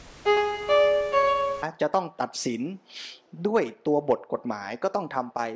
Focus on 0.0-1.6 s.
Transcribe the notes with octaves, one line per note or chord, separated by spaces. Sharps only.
G#4
D5
C#5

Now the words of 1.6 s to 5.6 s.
จะต้องตัดสินด้วยตัวบทกฎหมายก็ต้องทำไป